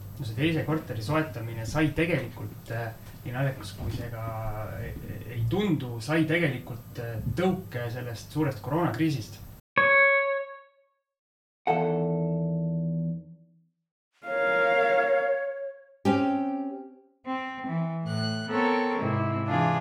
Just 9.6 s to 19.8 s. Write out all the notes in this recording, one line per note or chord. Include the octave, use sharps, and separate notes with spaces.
C#5
E2 D#3 A4 F#5
A#4 C#5 F5
C4 C#4 G4
C4
E3
A2 F#6
B3 C4 A4 A#4 C#5
G#2 C3 E4
C3 E3 D4 F4 G#4